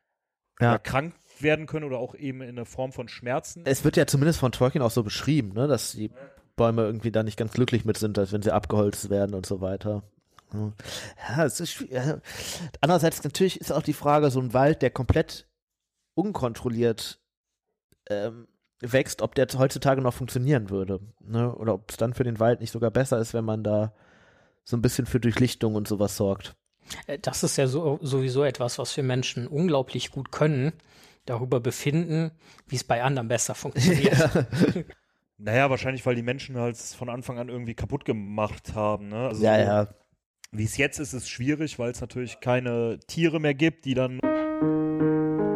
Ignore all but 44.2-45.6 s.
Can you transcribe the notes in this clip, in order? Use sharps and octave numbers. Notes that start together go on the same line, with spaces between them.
D#4
D#3
D#3
G#3